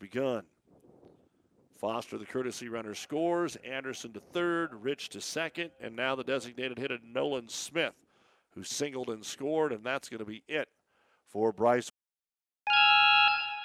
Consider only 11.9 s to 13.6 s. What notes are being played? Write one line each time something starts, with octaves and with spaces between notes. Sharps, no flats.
G#5 E6 F6 G#6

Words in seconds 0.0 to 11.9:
begun. Foster, the courtesy runner, scores. Anderson to third, Rich to second, and now the designated hitter, Nolan Smith, who singled and scored, and that's going to be it for Bryce